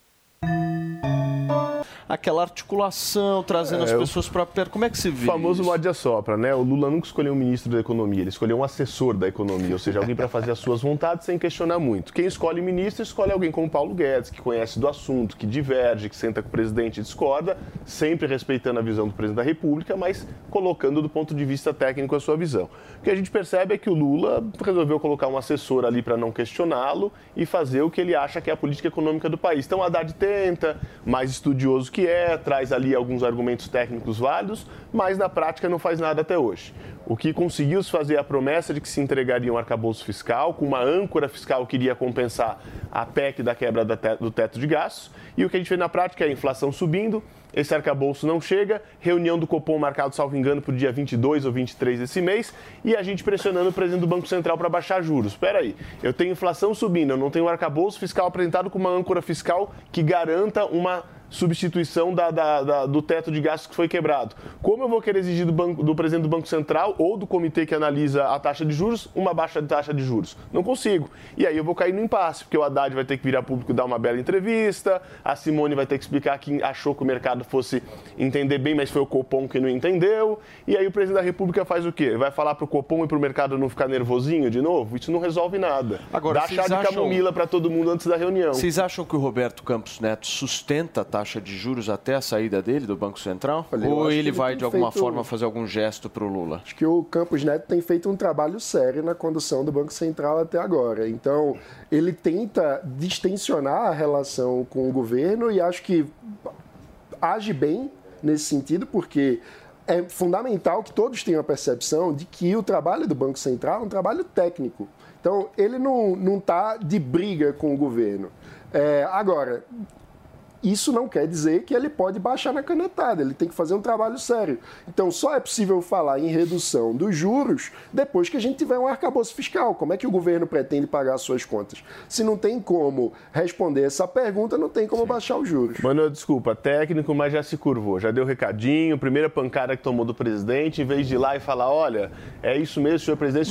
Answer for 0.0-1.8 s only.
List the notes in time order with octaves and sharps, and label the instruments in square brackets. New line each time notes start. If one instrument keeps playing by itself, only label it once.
[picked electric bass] E3 [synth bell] F5 A6
[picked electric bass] C#3 [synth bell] D#5 E5 A5
[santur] D4 [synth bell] D#5 B5 D6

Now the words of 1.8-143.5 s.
aquela articulação, trazendo as É, o- pessoas para perto. Como é que se vê O famoso isso? morde a sopra, né? O Lula nunca escolheu um ministro da economia, ele escolheu um assessor da economia, ou seja, alguém para fazer as suas vontades sem questionar muito. Quem escolhe ministro, escolhe alguém como Paulo Guedes, que conhece do assunto, que diverge, que senta com o presidente e discorda, sempre respeitando a visão do presidente da República, mas colocando do ponto de vista técnico a sua visão. O que a gente percebe é que o Lula resolveu colocar um assessor ali para não questioná-lo e fazer o que ele acha que é a política econômica do país. Então, Haddad tenta, mais estudioso que é, traz ali alguns argumentos técnicos válidos, mas na prática não faz nada até hoje. O que conseguiu se fazer é a promessa de que se entregaria um arcabouço fiscal, com uma âncora fiscal que iria compensar a PEC da quebra do teto de gastos, e o que a gente vê na prática é a inflação subindo, esse arcabouço não chega, reunião do Copom marcado, salvo engano, para o dia 22 ou 23 desse mês, e a gente pressionando o presidente do Banco Central para baixar juros. Espera aí, eu tenho inflação subindo, eu não tenho arcabouço fiscal apresentado com uma âncora fiscal que garanta uma substituição da- da- da- do teto de gastos que foi quebrado. Como eu vou querer exigir do, banco- do presidente do Banco Central ou do comitê que analisa a taxa de juros uma baixa de taxa de juros? Não consigo. E aí eu vou cair no impasse, porque o Haddad vai ter que virar público e dar uma bela entrevista, a Simone vai ter que explicar que achou que o mercado fosse entender bem, mas foi o Copom que não entendeu. E aí o presidente da República faz o quê? Vai falar para o Copom e para o mercado não ficar nervosinho de novo? Isso não resolve nada. Agora, Dá chá de acham- camomila para todo mundo antes da reunião. Vocês acham que o Roberto Campos Neto sustenta a taxa de juros até a saída dele do Banco Central? Olha, Ou ele ele vai, de alguma feito- forma, fazer algum gesto para o Lula? Acho que o Campos Neto tem feito um trabalho sério na condução do Banco Central até agora. Então, ele tenta distensionar a relação com o governo e acho que age bem nesse sentido, porque é fundamental que todos tenham a percepção de que o trabalho do Banco Central é um trabalho técnico. Então, ele não está de briga com o governo. É, agora, isso não quer dizer que ele pode baixar na canetada, ele tem que fazer um trabalho sério. Então, só é possível falar em redução dos juros depois que a gente tiver um arcabouço fiscal. Como é que o governo pretende pagar as suas contas? Se não tem como responder essa pergunta, não tem como baixar os juros. Mano, desculpa, técnico, mas já se curvou, já deu recadinho, primeira pancada que tomou do presidente, em vez de ir lá e falar, olha, é isso mesmo, senhor presidente, o